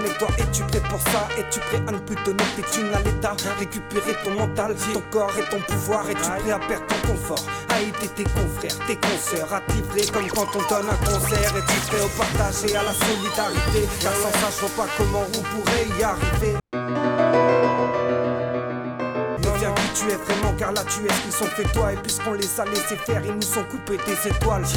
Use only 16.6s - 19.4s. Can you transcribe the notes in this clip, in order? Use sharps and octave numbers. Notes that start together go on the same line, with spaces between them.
B2
B2
D4
B2
B2 E4
B2 B4
B2 C5
B2 B4
B2 B4
B2 D5
B2
B2
B2
B2
B2
B2
B2 C5
B2 A4